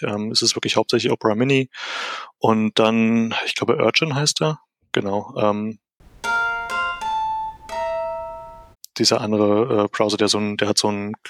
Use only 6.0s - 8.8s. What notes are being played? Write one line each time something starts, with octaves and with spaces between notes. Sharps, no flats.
A#4 F5
C5 F5
A5
E5 A#5